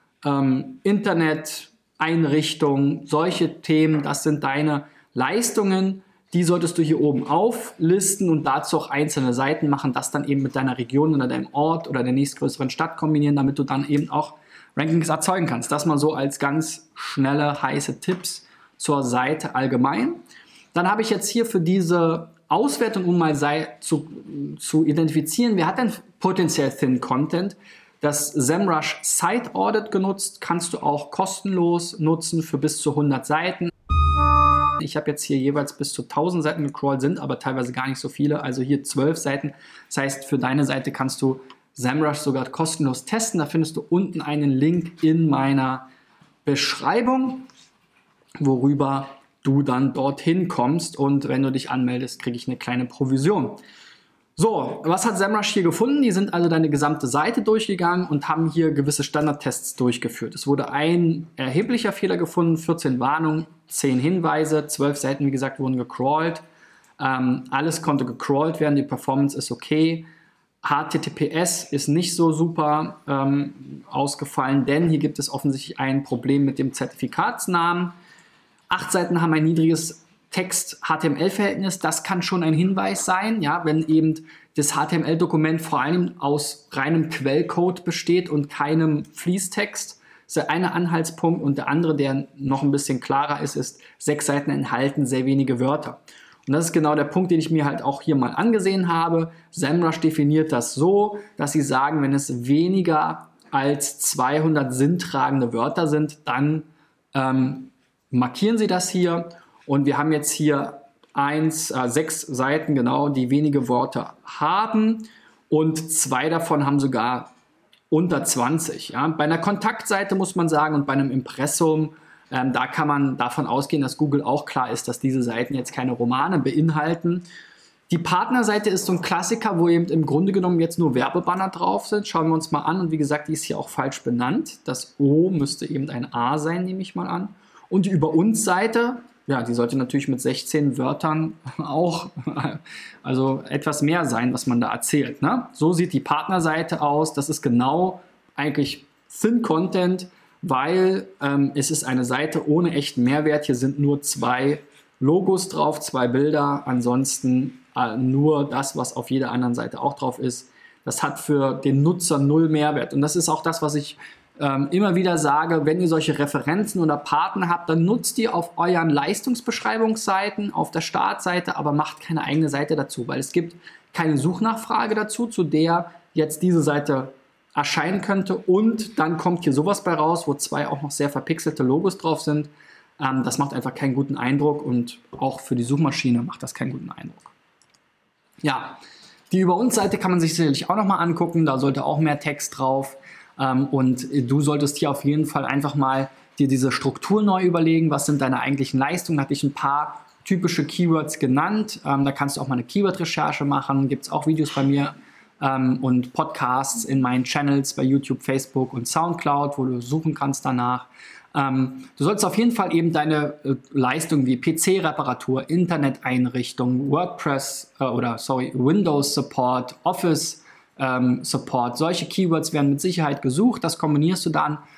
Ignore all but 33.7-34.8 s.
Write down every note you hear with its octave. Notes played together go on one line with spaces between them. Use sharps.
D#2 C#3 D#6
D4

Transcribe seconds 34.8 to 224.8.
Ich habe jetzt hier jeweils bis zu 1000 Seiten gecrawlt, sind aber teilweise gar nicht so viele, also hier 12 Seiten. Das heißt, für deine Seite kannst du SEMrush sogar kostenlos testen. Da findest du unten einen Link in meiner Beschreibung, worüber du dann dorthin kommst und wenn du dich anmeldest, kriege ich eine kleine Provision. So, was hat SEMrush hier gefunden? Die sind also deine gesamte Seite durchgegangen und haben hier gewisse Standardtests durchgeführt. Es wurde ein erheblicher Fehler gefunden, 14 Warnungen, 10 Hinweise, 12 Seiten, wie gesagt, wurden gecrawlt. Ähm, alles konnte gecrawlt werden, die Performance ist okay. HTTPS ist nicht so super ähm, ausgefallen, denn hier gibt es offensichtlich ein Problem mit dem Zertifikatsnamen. Acht Seiten haben ein niedriges Text-HTML-Verhältnis, das kann schon ein Hinweis sein, ja, wenn eben das HTML-Dokument vor allem aus reinem Quellcode besteht und keinem Fließtext. Das ist der eine Anhaltspunkt und der andere, der noch ein bisschen klarer ist, ist, sechs Seiten enthalten sehr wenige Wörter. Und das ist genau der Punkt, den ich mir halt auch hier mal angesehen habe. SEMrush definiert das so, dass sie sagen, wenn es weniger als 200 sinntragende Wörter sind, dann ähm, markieren sie das hier und wir haben jetzt hier eins, äh, sechs Seiten, genau, die wenige Worte haben. Und zwei davon haben sogar unter 20. Ja. Bei einer Kontaktseite muss man sagen und bei einem Impressum, ähm, da kann man davon ausgehen, dass Google auch klar ist, dass diese Seiten jetzt keine Romane beinhalten. Die Partnerseite ist so ein Klassiker, wo eben im Grunde genommen jetzt nur Werbebanner drauf sind. Schauen wir uns mal an. Und wie gesagt, die ist hier auch falsch benannt. Das O müsste eben ein A sein, nehme ich mal an. Und die Über uns Seite, ja, die sollte natürlich mit 16 Wörtern auch, also etwas mehr sein, was man da erzählt. Ne? So sieht die Partnerseite aus. Das ist genau eigentlich Thin Content, weil ähm, es ist eine Seite ohne echten Mehrwert. Hier sind nur zwei Logos drauf, zwei Bilder. Ansonsten äh, nur das, was auf jeder anderen Seite auch drauf ist. Das hat für den Nutzer null Mehrwert. Und das ist auch das, was ich ähm, immer wieder sage, wenn ihr solche Referenzen oder Partner habt, dann nutzt die auf euren Leistungsbeschreibungsseiten, auf der Startseite, aber macht keine eigene Seite dazu, weil es gibt keine Suchnachfrage dazu, zu der jetzt diese Seite erscheinen könnte und dann kommt hier sowas bei raus, wo zwei auch noch sehr verpixelte Logos drauf sind. Ähm, das macht einfach keinen guten Eindruck und auch für die Suchmaschine macht das keinen guten Eindruck. Ja, die Über uns Seite kann man sich sicherlich auch nochmal angucken, da sollte auch mehr Text drauf. Ähm, und du solltest hier auf jeden Fall einfach mal dir diese Struktur neu überlegen, was sind deine eigentlichen Leistungen. Hatte ich ein paar typische Keywords genannt. Ähm, da kannst du auch mal eine Keyword-Recherche machen. Gibt es auch Videos bei mir ähm, und Podcasts in meinen Channels bei YouTube, Facebook und Soundcloud, wo du suchen kannst danach. Ähm, du sollst auf jeden Fall eben deine äh, Leistungen wie PC-Reparatur, Interneteinrichtung, WordPress äh, oder sorry, Windows Support, Office ähm, Support, solche Keywords werden mit Sicherheit gesucht. Das kombinierst du dann,